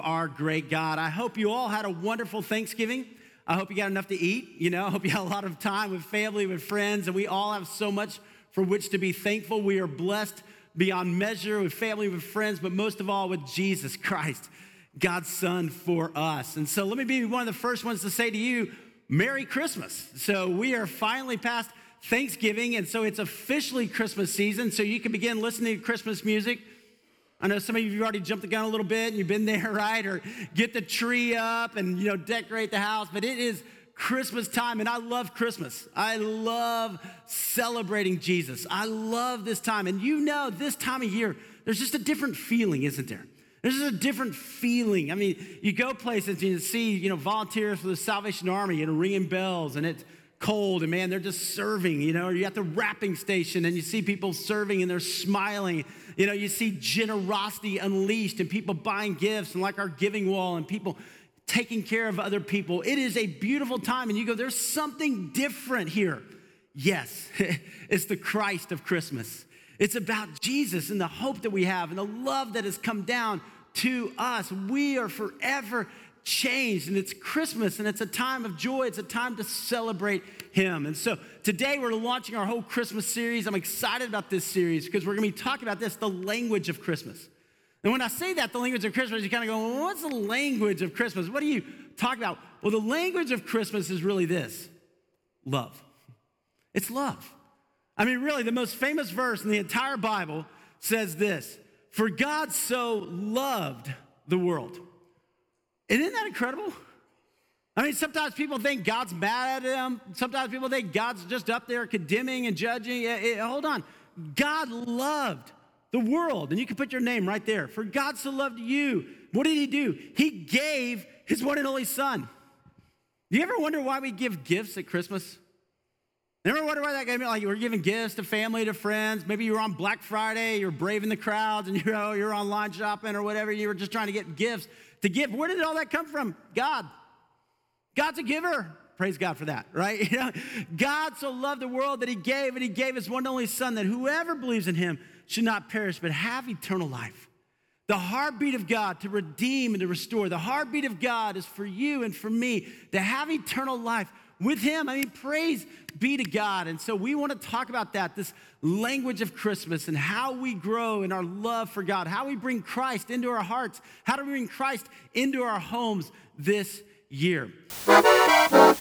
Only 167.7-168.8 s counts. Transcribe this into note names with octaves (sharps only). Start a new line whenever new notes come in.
G#3 E4 F4 G4 G#4 B4
F#4 A4 B4 D5 A#5
D#4 E5 F5 G5 B5 C#6
F#3 A3 C4 C#4 D#4